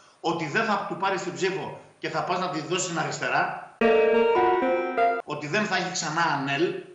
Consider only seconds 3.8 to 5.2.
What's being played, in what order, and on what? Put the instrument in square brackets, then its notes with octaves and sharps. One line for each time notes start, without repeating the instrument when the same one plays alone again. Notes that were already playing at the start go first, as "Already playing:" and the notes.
[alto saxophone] A#3 [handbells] A4 D5 D#5
[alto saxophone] A#4
[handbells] F4 F#5 B5 [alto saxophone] F#4
[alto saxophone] C4
[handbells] A#4 [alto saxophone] F5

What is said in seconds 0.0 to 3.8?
ότι δεν θα του πάρεις την ψήφο και θα πας να τη δώσεις στην αριστερά,